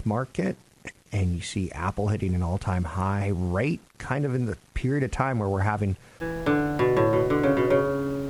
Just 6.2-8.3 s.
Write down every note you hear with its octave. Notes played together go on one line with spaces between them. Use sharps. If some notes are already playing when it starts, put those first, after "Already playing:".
Already playing: E3
D3
B2
A2
B2
D3
C#3
B2
C#3